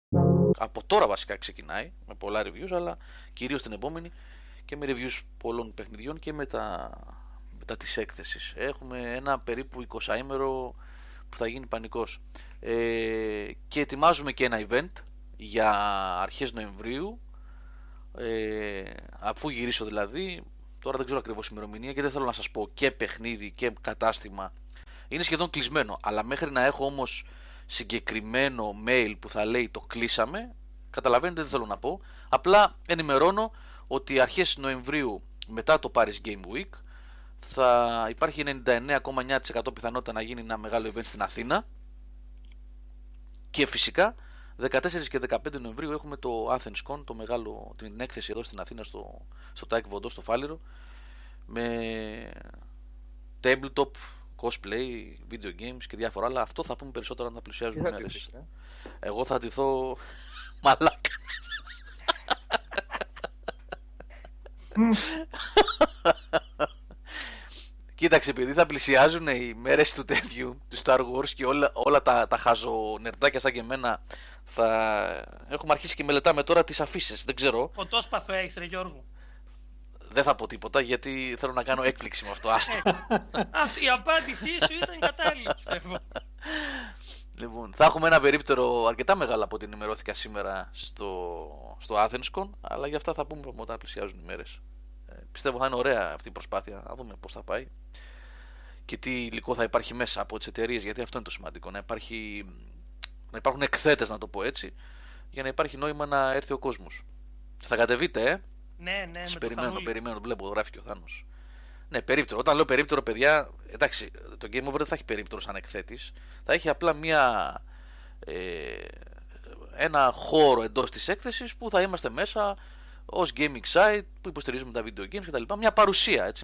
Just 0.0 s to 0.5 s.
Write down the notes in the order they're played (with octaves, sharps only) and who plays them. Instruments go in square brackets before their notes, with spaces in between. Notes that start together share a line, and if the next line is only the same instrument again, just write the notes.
[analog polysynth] F#2 C#3 F3